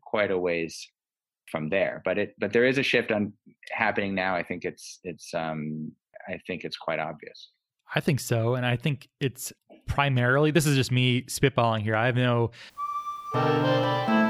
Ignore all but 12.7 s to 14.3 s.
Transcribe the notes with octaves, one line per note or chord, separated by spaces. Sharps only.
D6
B2 D3 A4 A#4 D#5 G5
C5 D5 G5
D5 G5 B5
A3 E4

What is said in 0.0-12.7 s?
quite a ways from there. But it but there is a shift on happening now. I think it's it's um I think it's quite obvious. I think so. And I think it's primarily, this is just me spitballing here. I have no